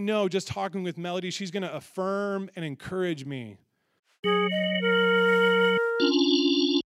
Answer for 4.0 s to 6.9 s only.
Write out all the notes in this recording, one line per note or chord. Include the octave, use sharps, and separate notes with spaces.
F#3 G#4
D#5
A#4
C#4 D4 F4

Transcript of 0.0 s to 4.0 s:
know just talking with Melody, she's going to affirm and encourage me.